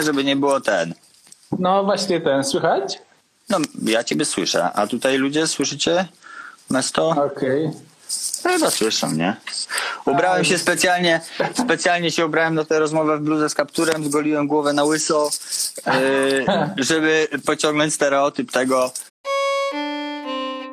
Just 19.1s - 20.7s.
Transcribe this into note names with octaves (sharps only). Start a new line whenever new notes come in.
C#5
D4
C4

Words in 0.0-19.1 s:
Żeby nie było ten. No właśnie ten, słychać? No, ja ciebie słyszę, a tutaj ludzie słyszycie nas to? Okej. Chyba słyszą, nie? Ubrałem się specjalnie, specjalnie się ubrałem na tę rozmowę w bluzę z kapturem, zgoliłem głowę na łyso, yy, żeby pociągnąć stereotyp tego,